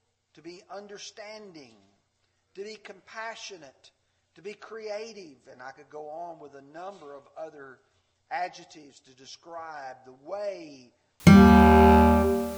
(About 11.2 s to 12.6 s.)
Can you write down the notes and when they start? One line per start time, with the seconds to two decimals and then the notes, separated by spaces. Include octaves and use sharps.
11.27 D#2 G3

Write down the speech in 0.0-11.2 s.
to be understanding, to be compassionate, to be creative, and I could go on with a number of other adjectives to describe the way